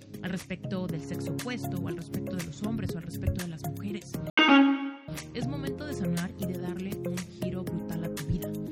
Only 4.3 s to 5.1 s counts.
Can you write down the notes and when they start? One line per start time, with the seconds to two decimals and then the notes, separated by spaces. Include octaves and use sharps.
4.39 D#4
4.49 C#4